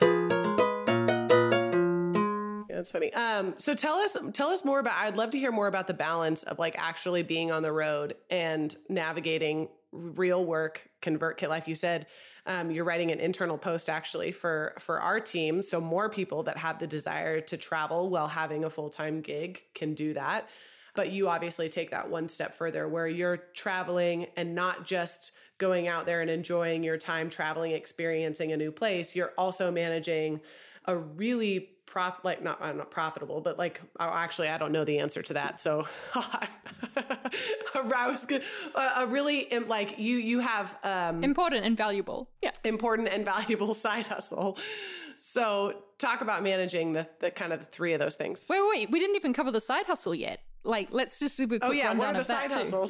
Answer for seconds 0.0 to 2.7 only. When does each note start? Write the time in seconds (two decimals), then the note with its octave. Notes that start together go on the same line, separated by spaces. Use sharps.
0.01 F3 G#4 B4
0.30 A#4 C#5
0.44 G#3
0.58 B4 D#5
0.87 A#2 C#5 F5
1.08 D#5 F#5
1.29 A#2 B4 D#5
1.52 C#5 F5
1.72 F3
2.15 G#3